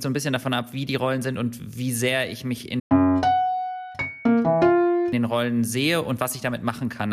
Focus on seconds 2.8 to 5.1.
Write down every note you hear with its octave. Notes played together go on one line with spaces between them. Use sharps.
F#2
F#5
C#7
A#3
E3
F4